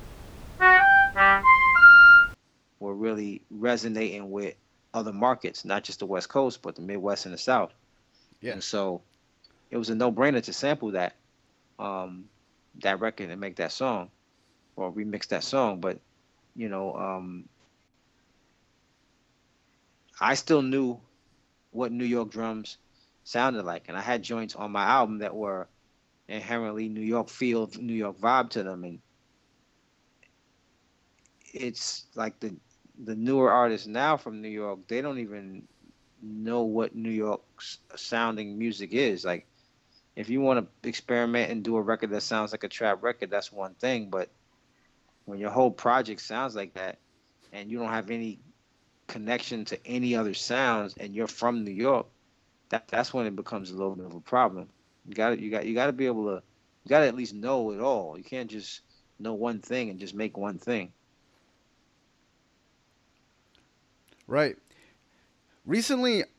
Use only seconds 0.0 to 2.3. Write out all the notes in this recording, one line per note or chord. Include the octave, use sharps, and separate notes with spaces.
F#4
G5
G3
C6
F6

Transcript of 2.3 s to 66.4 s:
were really resonating with other markets, not just the West Coast, but the Midwest and the South. Yeah. And so it was a no-brainer to sample that um, that record and make that song or remix that song. But you know, um, I still knew what New York drums sounded like, and I had joints on my album that were inherently New York feel, New York vibe to them, and it's like the the newer artists now from New York, they don't even know what New York's sounding music is. Like, if you want to experiment and do a record that sounds like a trap record, that's one thing. But when your whole project sounds like that, and you don't have any connection to any other sounds, and you're from New York, that that's when it becomes a little bit of a problem. You got you got you got to be able to, you got to at least know it all. You can't just know one thing and just make one thing. Right. Recently,